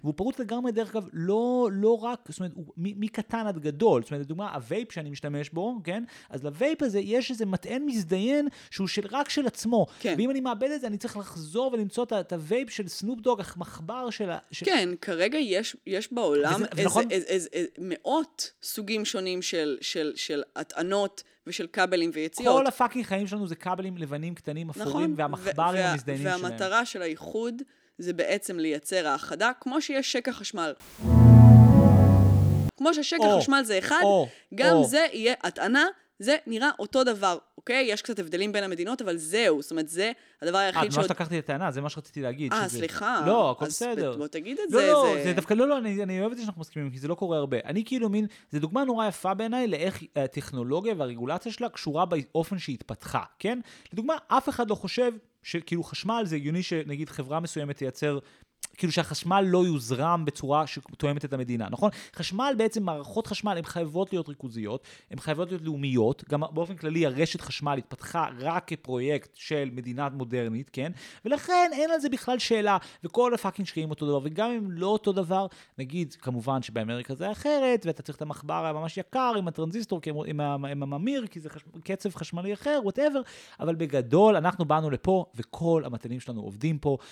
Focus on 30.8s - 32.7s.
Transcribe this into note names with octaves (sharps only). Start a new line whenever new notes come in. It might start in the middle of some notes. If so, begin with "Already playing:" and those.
E2 A#2 E3 A3 B3
C#2 G2 E3 B3 C#4
D2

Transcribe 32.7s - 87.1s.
כמו ששקע או, חשמל זה אחד, או, גם או. זה יהיה הטענה, זה נראה אותו דבר, אוקיי? יש קצת הבדלים בין המדינות, אבל זהו, זאת אומרת, זה הדבר אה, היחיד ממש לקחתי את הטענה, זה מה שרציתי להגיד. אה, שזה- סליחה. לא, הכל אז בסדר. בוא תגיד את לא, זה, לא, זה- זה דווקא, לא, לא, אני, אני אוהב את זה שאנחנו מסכימים, כי זה לא קורה הרבה. אני כאילו מין, זה דוגמה נורא יפה בעיניי לאיך הטכנולוגיה והרגולציה שלה קשורה באופן שהיא התפתחה, כן? לדוגמה, אף אחד לא חושב שכאילו חשמל זה הגיוני שנגיד חברה מסוימת תייצר... כאילו שהחשמל לא יוזרם בצורה שתואמת את המדינה, נכון? חשמל בעצם, מערכות חשמל, הן חייבות להיות ריכוזיות, הן חייבות להיות לאומיות, גם באופן כללי הרשת חשמל התפתחה רק כפרויקט של מדינה מודרנית, כן? ולכן אין על זה בכלל שאלה, וכל ה fucking שקעים אותו דבר, וגם אם לא אותו דבר, נגיד, כמובן שבאמריקה זה אחרת, ואתה צריך את המחבר הממש יקר עם הטרנזיסטור, עם, ה- עם הממיר, כי זה חש... קצב חשמלי אחר, whatever, אבל בגדול, אנחנו באנו לפה, וכל המטענים שלנו עובדים פה.